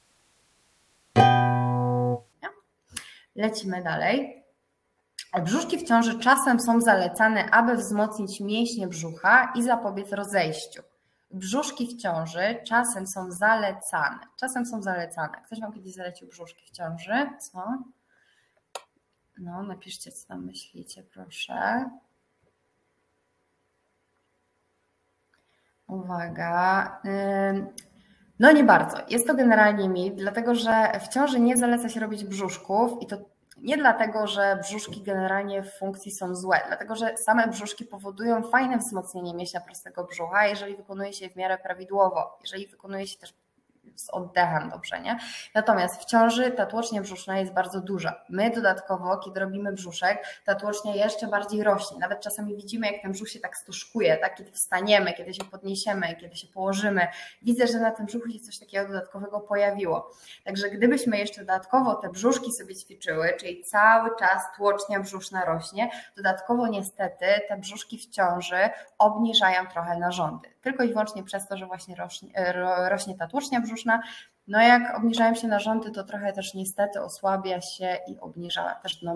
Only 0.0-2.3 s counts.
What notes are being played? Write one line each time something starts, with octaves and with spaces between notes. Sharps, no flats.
B2 B4 G5